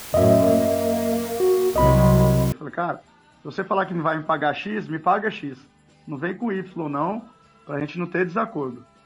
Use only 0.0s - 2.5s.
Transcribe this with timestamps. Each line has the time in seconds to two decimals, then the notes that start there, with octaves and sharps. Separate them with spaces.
0.14 F#2 A2 D#5 E5
0.46 A#3
1.40 F#4
1.76 C2 C3 F#3 D#5 B5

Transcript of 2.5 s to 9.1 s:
Falei, cara, se você falar que vai me pagar X, me paga X. Não vem com Y, não, pra gente não ter desacordo.